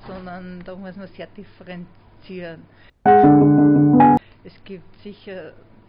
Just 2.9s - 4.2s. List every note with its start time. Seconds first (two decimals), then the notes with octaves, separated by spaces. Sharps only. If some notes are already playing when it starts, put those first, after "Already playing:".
3.05 G#3 F#5
3.23 D3
3.41 D3
3.58 D3
3.76 D3
3.93 B3
4.00 G#5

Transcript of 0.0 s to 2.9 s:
sondern da muss man sehr differenzieren.